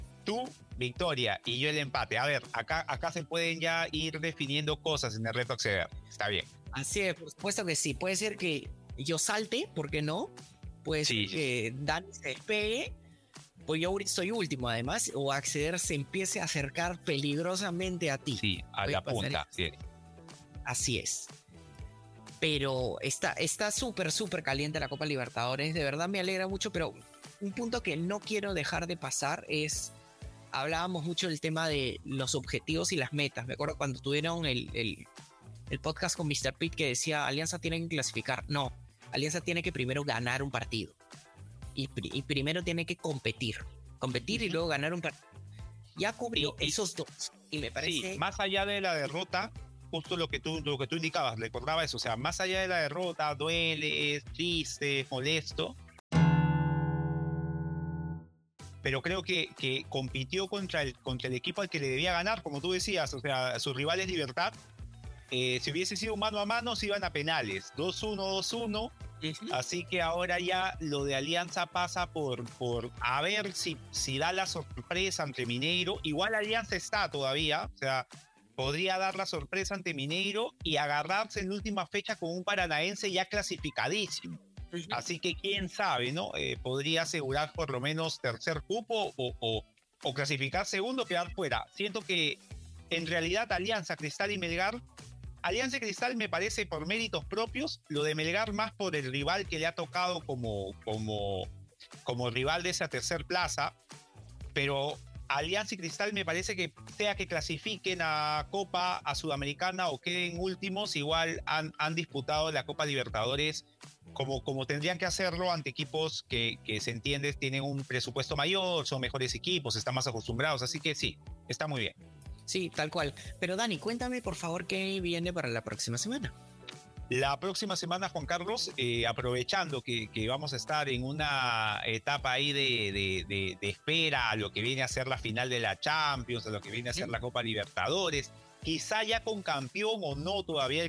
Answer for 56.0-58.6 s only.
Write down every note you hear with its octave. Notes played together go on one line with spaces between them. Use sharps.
E2 D3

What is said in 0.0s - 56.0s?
Tú, victoria, y yo el empate. A ver, acá, acá se pueden ya ir definiendo cosas en el reto acceder. Está bien. Así es, por supuesto que sí. Puede ser que yo salte, ¿por qué no? Puede ser que Dani se despegue pues yo soy último además, o acceder se empiece a acercar peligrosamente a ti. Sí, a la punta. Así es. Pero está súper, súper caliente la Copa Libertadores. De verdad me alegra mucho, pero un punto que no quiero dejar de pasar es, hablábamos mucho del tema de los objetivos y las metas. Me acuerdo cuando tuvieron el, el, el podcast con Mr. Pitt que decía, Alianza tiene que clasificar. No, Alianza tiene que primero ganar un partido y, primero tiene que competir. Competir y luego ganar un partido. Ya cubrió esos dos. Y me parece. Sí, más allá de la derrota, justo lo que tú, lo que tú indicabas, recordaba eso. O sea, más allá de la derrota, duele, es triste, molesto.